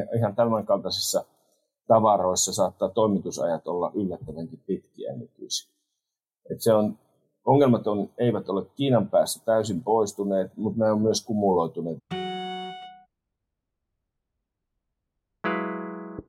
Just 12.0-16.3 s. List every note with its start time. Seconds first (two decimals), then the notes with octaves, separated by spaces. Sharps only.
12.11 F#3 F#5
15.44 F#3 G#3 E4 B4 F5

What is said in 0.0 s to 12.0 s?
ihan tämän kaltaisissa tavaroissa saattaa toimitusajat olla yllättävänkin pitkiä nykyisin. Et se on, ongelmat on, eivät ole Kiinan päässä täysin poistuneet, mutta ne on myös kumuloituneet